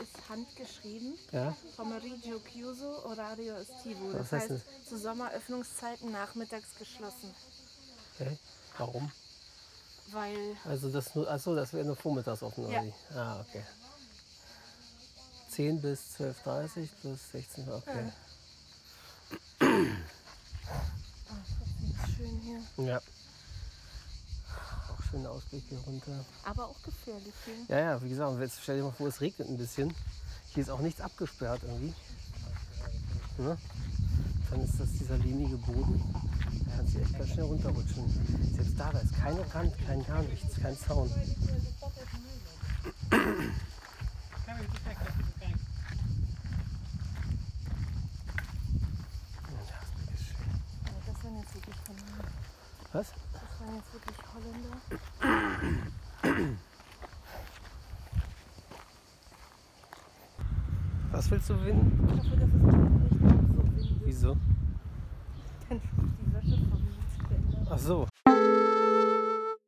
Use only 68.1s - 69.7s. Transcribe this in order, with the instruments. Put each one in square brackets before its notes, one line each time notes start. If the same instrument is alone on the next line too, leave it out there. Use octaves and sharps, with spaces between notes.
[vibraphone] A3 G#4 B4 [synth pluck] C4 [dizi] A4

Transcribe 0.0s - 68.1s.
ist handgeschrieben. Ja. Pomeriggio Chiuso, Orario Estivo. Was Das heißt heißt, zu Sommeröffnungszeiten nachmittags geschlossen. Okay. Warum? Weil, Also das nur, achso, das wäre nur vormittags offen, Ja. oder wie? Ah, okay. 10 bis 12.30 plus 16, okay. schön hier. Ja. Auch schöner Ausblick hier runter. Aber auch gefährlich hier. Ja, ja, wie gesagt, jetzt stell dir mal vor, es regnet ein bisschen. Hier ist auch nichts abgesperrt irgendwie. Ne? Dann ist das dieser lehmige Boden. Da kannst du echt ganz schnell runterrutschen. Selbst da, da ist keine Rand, kein gar nichts, kein Zaun. Das waren jetzt wirklich Holländer. Was? Das waren jetzt wirklich Holländer. Was willst du gewinnen? Ich hoffe, dass es nicht so windig Wieso? Dann die Wäsche vom Mietspender. Ach so,